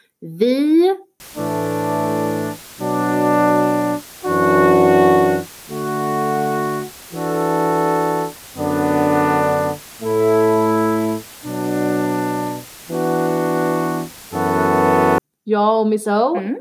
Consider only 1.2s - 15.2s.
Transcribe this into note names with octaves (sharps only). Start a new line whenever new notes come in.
A2 E3 A3 D4
B2 F#3 D4
F#2 E3 D4 F#4
D3 A3 F#4
E3 D4 F#4 A4
F#2 D3 B3 D4
A2 A3 E4 A4
B2 F#3 D4
E3 B3 D4 F#4
F#2 E3 B3 F#4 A4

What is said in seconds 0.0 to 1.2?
Vi,